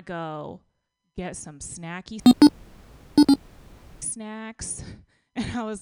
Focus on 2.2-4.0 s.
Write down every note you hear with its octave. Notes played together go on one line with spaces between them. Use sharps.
B3
D4
D4
C#4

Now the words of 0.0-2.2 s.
go get some snacky